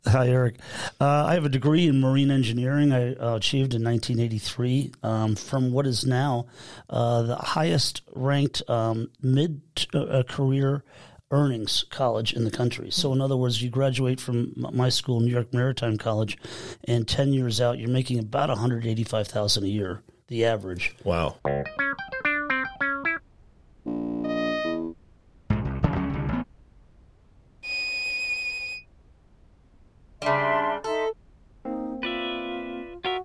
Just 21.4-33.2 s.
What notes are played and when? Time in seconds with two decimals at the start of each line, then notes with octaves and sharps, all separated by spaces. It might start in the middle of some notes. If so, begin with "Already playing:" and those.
21.45 C#2
21.66 D#5
21.79 C#4
21.99 G5
22.12 C5
22.25 D4
22.50 C4
22.65 G5
22.81 C#4
23.05 E4
23.86 A#1
24.25 D#5
24.64 E2
25.50 A#1 G#2
25.65 C2
25.82 D1 C#3 E3
25.96 C#2 F#3 C#4
26.09 C2 D3
26.29 A1 B3
27.66 D#7
30.22 C#3 G3 D4 E5 C6
30.84 D#4 A4 E5 C6
31.65 A#3 C4 D#4
32.03 F4 B4 D5 E5
33.05 F4 F#4 A#4 E5